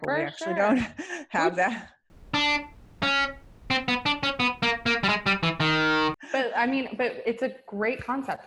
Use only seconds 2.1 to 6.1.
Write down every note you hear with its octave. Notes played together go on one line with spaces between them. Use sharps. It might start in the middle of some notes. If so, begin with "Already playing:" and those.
D4
C#4
C4
B3
D4
C#4
B3
A#3
A#3
G3
G#3
G3
E3
D#3